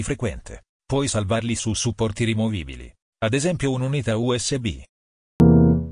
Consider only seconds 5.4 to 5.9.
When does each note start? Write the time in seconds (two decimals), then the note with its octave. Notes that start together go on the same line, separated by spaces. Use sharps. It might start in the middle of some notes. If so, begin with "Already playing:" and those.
Already playing: E2 C3 E3 A#3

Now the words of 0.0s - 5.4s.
frequente, puoi salvarli su supporti rimovibili, ad esempio un'unità USB.